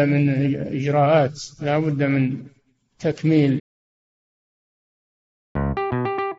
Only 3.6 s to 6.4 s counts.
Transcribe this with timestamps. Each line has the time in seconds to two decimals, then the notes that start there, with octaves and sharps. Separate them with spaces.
5.55 C#2
5.77 G4
5.92 B2
6.05 G4
6.18 G4